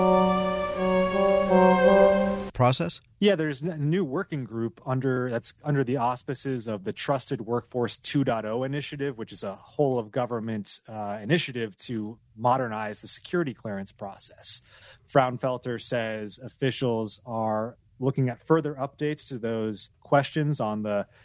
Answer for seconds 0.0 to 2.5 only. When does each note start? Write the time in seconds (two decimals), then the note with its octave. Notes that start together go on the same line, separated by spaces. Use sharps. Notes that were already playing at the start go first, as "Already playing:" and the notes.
Already playing: F#3 D5
0.77 F#3 C#5
1.13 G3
1.49 F#3 C5
1.86 G3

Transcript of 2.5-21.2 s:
process? Yeah, there's a new working group under that's under the auspices of the Trusted Workforce 2.0 initiative, which is a whole of government uh, initiative to modernize the security clearance process. Frownfelter says officials are looking at further updates to those questions on the